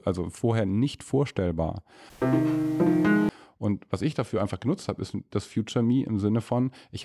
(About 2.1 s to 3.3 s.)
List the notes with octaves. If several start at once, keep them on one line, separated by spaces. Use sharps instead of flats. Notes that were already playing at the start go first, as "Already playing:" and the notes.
C3
D#3
F3
D#3
G#3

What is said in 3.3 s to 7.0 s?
Und was ich dafür einfach genutzt habe, ist das Future Me im Sinne von, ich